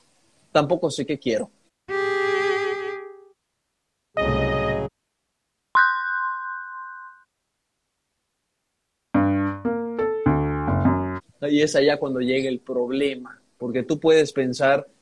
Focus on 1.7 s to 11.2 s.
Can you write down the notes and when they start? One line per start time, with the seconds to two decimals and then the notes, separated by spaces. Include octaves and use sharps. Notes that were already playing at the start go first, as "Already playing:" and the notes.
1.90 G4 G#4
4.17 C2 A2 C#3 F#3 G#4 D#5
5.75 C6 F#6 G6
9.14 G2
9.65 A#3
9.99 A4
10.26 D2
10.67 F#1
10.85 F#2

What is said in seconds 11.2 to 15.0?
Y es allá cuando llega el problema, porque tú puedes pensar